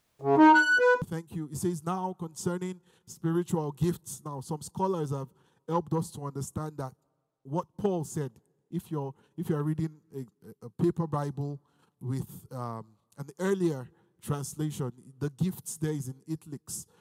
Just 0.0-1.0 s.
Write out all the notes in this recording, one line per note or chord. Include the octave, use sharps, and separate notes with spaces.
C#3
D#4
F#6
B4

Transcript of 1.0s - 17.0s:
Thank you. It says now concerning spiritual gifts. Now, some scholars have helped us to understand that what Paul said. If you're if you're reading a, a paper Bible with um, an earlier translation, the gifts there is in italics,